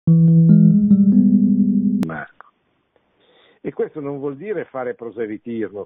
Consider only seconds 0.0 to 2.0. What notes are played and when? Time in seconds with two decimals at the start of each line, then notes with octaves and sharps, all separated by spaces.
0.07 E3
0.28 E3
0.49 G#3
0.71 G3
0.91 G3
1.12 B3